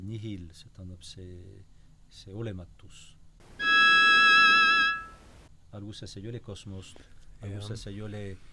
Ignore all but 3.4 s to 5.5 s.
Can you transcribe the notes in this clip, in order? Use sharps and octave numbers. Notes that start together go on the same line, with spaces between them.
E6 G#6